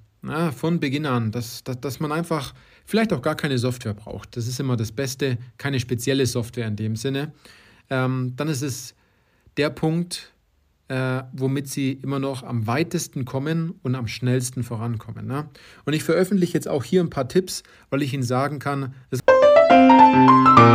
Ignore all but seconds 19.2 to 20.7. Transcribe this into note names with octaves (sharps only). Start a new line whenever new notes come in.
C5
D5
E5
C4 F5
A#5
A5
C3
C6
E6
A#2 D6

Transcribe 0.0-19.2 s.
na, von Beginn an, dass, dass, dass man einfach vielleicht auch gar keine Software braucht. Das ist immer das Beste, keine spezielle Software in dem Sinne. Ähm, dann ist es der Punkt, äh, womit sie immer noch am weitesten kommen und am schnellsten vorankommen. Ne? Und ich veröffentliche jetzt auch hier ein paar Tipps, weil ich Ihnen sagen kann, es